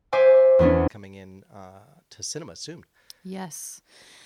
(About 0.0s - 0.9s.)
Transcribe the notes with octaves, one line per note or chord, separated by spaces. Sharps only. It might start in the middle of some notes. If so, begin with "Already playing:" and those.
C5 E5 G#5 D6
E2 B3 C#4 D4